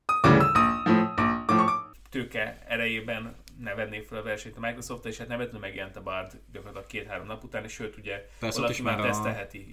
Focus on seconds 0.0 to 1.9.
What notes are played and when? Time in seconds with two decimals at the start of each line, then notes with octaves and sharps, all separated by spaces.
0.09 D#6
0.24 D2 C#3 E3 G3 D6
0.40 E6
0.55 A#1 D#6
0.86 A2 F3
1.18 A#1 D6
1.49 A2 F3 D6
1.58 C#6
1.68 D6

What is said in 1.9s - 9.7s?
tőke erejében ne venné fel a versenyt a Microsoft, és hát nevetlenül megjelent a Bard gyakorlatilag két-három nap után, és sőt ugye Persze, ott is már, tesztelheti.